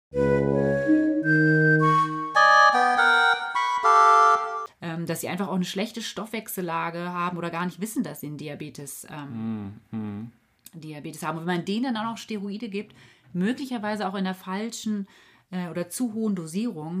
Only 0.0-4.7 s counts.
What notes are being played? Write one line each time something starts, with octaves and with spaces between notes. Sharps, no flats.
C#2 B4
C#5
D#4
D#3 G6
C#6
D5 D#5 G#5
B3 G5
A#4 F#5 G5
B5 C#6
G4 A4 F5